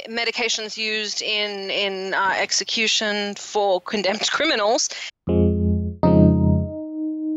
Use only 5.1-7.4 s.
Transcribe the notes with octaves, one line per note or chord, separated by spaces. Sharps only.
F2 F3 G#3
F2 C#3 F3 G#3 D#4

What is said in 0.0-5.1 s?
medications used in in uh, execution for condemned criminals,